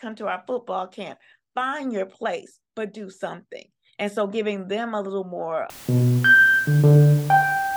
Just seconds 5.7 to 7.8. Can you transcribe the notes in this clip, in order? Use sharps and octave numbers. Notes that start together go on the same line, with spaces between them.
B2
G6
D3
D3
G5